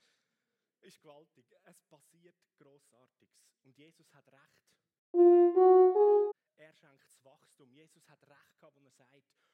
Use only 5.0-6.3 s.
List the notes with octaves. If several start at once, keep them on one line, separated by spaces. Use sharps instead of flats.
F4
F#4
G#4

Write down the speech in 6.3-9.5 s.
Er schenkt das Wachstum. Jesus hat Recht gehabt, wenn er sagt,